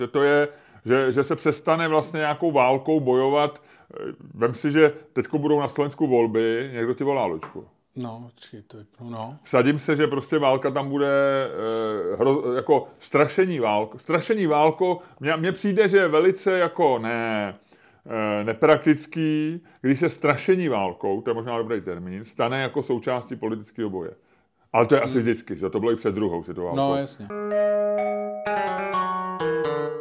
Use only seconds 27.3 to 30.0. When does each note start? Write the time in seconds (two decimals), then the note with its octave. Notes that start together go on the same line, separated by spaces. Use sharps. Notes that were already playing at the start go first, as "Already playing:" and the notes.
Already playing: G#3 D6
27.51 D#5
27.98 F#5
28.46 G#3 G#5
28.56 G3
28.67 F#3
28.78 G3
28.94 F#3 C#6
29.40 E3 A#4
29.65 D3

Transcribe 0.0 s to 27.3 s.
Že to je, že, že se přestane vlastně nějakou válkou bojovat. Vem si, že teďko budou na Slovensku volby, někdo ti volá, Lučku. No, či to je, no. Vsadím se, že prostě válka tam bude eh, hro, jako strašení válko. Strašení válko, mně, mně přijde, že je velice jako ne, nepraktický, když se strašení válkou, to je možná dobrý termín, stane jako součástí politického boje. Ale to je asi vždycky, že to bylo i před druhou světovou válkou. No, jasně.